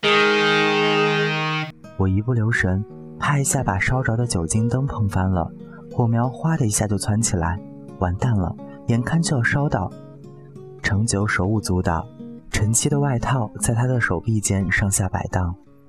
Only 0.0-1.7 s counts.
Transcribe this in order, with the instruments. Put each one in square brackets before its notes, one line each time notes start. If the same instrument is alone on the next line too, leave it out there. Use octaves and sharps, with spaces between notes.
[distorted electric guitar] D#3 [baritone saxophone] G#3